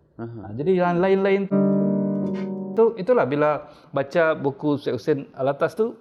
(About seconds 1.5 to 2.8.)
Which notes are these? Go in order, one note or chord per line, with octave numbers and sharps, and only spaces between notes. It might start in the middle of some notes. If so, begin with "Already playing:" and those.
Already playing: D3 G3 D#4
A#3
F#3